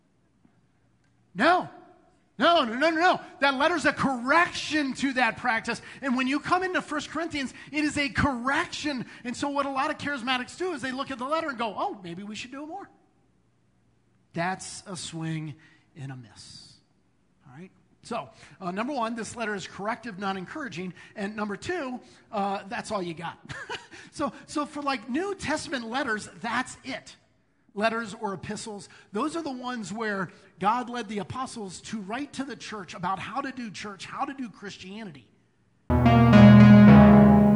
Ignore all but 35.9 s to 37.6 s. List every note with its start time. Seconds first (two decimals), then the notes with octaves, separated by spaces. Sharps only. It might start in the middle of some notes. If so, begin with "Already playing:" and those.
Already playing: E2 B2
36.06 A#3
36.33 E2 B2 G#3
36.60 G#3
36.87 D#2 C#3 E3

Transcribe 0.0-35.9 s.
No. No, no, no, no, That letter's a correction to that practice. And when you come into 1 Corinthians, it is a correction. And so what a lot of charismatics do is they look at the letter and go, oh, maybe we should do it more. That's a swing and a miss. All right? So, uh, number one, this letter is corrective, not encouraging. And number two, uh, that's all you got. so, so, for like New Testament letters, that's it. Letters or epistles, those are the ones where God led the apostles to write to the church about how to do church, how to do Christianity.